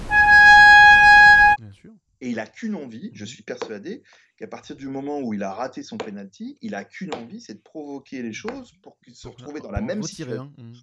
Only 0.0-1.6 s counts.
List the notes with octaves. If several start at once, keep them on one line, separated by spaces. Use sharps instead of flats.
G#5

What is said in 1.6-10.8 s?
Bien sûr. Et il a qu'une envie, je suis persuadé, qu'à partir du moment où il a raté son penalty, il a qu'une envie, c'est de provoquer les choses pour qu'il se retrouve dans la même situation, hein.